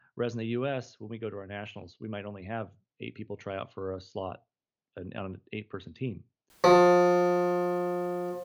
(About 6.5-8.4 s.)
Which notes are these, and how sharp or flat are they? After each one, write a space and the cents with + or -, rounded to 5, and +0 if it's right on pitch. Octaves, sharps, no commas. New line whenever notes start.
F3 +25